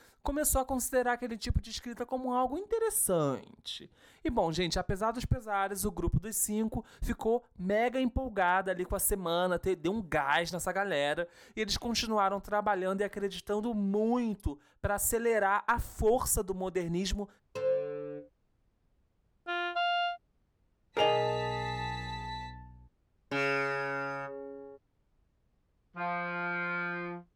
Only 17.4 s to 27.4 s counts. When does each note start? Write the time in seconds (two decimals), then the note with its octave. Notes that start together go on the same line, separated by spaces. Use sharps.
17.55 D3 C5
19.47 F4
19.76 F5
20.97 B1 G#4 A#4 D5 D#5 A5 B6 F7
23.31 C#3
25.97 F3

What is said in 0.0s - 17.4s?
começou a considerar aquele tipo de escrita como algo interessante. E bom, gente, apesar dos pesares, o grupo dos cinco ficou mega empolgado ali com a semana, deu um gás nessa galera e eles continuaram trabalhando e acreditando muito para acelerar a força do modernismo